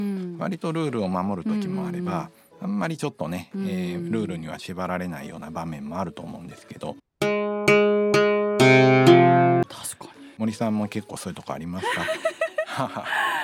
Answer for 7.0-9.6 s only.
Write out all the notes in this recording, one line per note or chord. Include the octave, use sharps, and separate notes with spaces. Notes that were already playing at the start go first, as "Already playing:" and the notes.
G#3
G#3
G#3
C3
F3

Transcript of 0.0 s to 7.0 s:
割とルールを守る時もあれば、あんまりちょっとね、えー、ルールには縛られないような場面もあると思うんですけど。